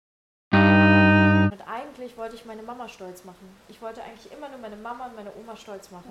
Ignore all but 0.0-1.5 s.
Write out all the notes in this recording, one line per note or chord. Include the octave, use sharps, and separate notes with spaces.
G2 D#4